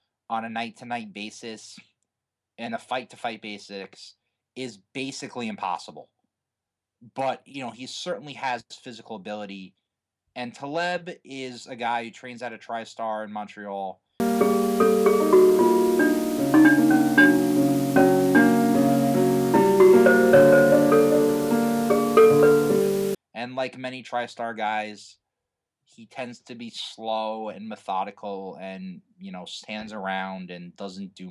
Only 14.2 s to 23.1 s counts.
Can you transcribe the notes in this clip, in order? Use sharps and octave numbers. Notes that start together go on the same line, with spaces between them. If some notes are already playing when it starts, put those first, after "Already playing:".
Already playing: G3 A#3
G3 G#4
G3 A4
G#4
D#4
F#4
A#3 F4
D4 D#4
C#3
D#4
D4
A#3
C#4
F#3 D4
C#3
F#3 C#4
A#3 D4
C#3
F#3
G3 E4
F#4
A#3
C5
D3 C#5
C5
D4
A4
D4
A#3
D4 G#4
A4
D3
B4
G3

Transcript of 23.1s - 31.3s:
and like many TriStar guys, he tends to be slow and methodical, and you know stands around and doesn't do